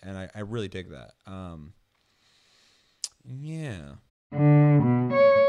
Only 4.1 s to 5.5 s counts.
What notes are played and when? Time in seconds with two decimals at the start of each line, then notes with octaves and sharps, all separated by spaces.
4.34 D3
4.83 B2
5.13 C#5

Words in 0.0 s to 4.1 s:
And i, I really dig that. Um, yeah.